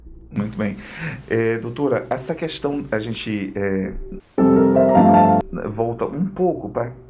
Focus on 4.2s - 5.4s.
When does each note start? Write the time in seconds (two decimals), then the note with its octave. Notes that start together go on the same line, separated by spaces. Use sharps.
4.38 F2 C3 G3 C4 A4
4.56 A#4
4.75 C5 E5
4.89 A#5
4.94 G2 F3 A3 F5 A5
5.14 F5 A5